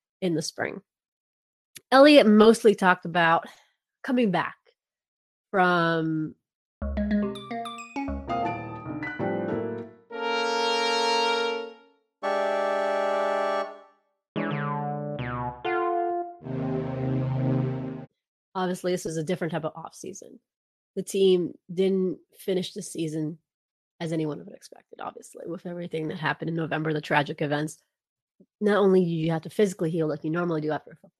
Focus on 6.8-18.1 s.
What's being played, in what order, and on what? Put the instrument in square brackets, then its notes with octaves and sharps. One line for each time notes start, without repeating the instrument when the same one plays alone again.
[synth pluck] C#2
G#3
G#3
C3
D6
A#3
D6
D#7
C#4
C#2
[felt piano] E1 A#3 C4 F5 D#6
D#1 E3 A5 D7
B1 D3
F#6 B6
A2 E3 F3 G3 C4 D4
A2 F#3 A#3 E4 A4
[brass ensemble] A#3 C#4 A4 A#4
[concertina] G#3 D4 G4 D5 E5 C#6
[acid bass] E3 [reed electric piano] G#3 D4 C#5
[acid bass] D3
[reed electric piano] C#2 [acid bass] B2
[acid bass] F4 [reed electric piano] A4 F#5
[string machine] D#2 C3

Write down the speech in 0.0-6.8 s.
in the spring. Elliot mostly talked about coming back from